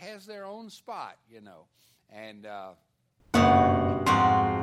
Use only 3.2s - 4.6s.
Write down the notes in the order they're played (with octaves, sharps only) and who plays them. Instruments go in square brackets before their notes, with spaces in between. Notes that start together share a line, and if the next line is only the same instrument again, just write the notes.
[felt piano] F#1 [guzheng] G2 B2 F#5
[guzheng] F2 G#2 F#4 [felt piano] C6